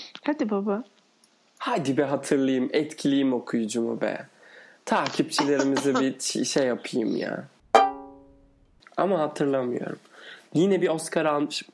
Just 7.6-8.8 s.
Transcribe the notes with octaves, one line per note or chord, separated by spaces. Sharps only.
C#3 G4 G5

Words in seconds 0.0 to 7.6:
Hadi baba. Hadi be hatırlayayım. Etkileyeyim okuyucumu be. Takipçilerimize bir şey yapayım ya.